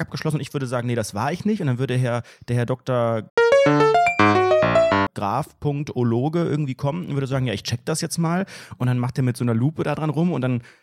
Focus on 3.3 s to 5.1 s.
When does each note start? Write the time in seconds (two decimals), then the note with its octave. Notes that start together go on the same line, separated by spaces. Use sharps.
3.37 A#4
3.52 C#5
3.66 D3
3.80 A4
3.94 F5
4.07 D7
4.19 G#2
4.35 F#4
4.51 D#5
4.62 A#1
4.75 E5
4.91 G2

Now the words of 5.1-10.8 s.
Graf.ologe irgendwie kommen und würde sagen, ja, ich check das jetzt mal. Und dann macht er mit so einer Lupe da dran rum und dann,